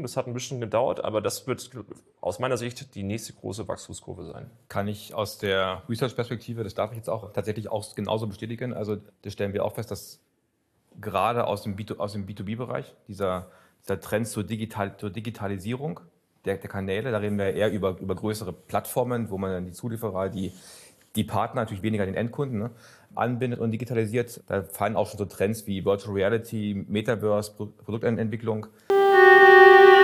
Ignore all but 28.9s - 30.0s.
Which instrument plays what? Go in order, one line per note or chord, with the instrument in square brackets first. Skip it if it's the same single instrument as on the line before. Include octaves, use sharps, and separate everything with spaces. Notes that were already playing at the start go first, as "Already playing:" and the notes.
Already playing: [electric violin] G4
[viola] F#4
F#4